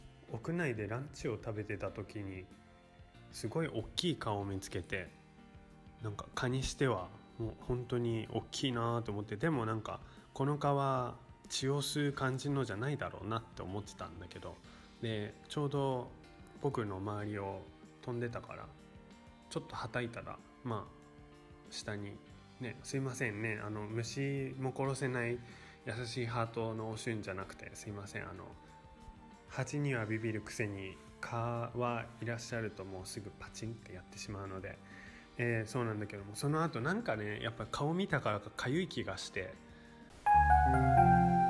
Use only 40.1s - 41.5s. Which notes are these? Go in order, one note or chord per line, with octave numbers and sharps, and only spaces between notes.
G#5
D2
F#5
C3
F5
F3 G5